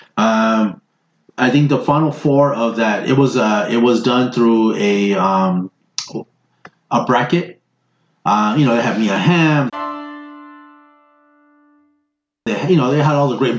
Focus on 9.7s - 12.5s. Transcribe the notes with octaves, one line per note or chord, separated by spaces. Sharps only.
D4 D5 E5 A5 C6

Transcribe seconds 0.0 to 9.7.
Um, I think the final four of that it was uh, it was done through a um, a bracket. Uh, you know, they had Mia Hamm.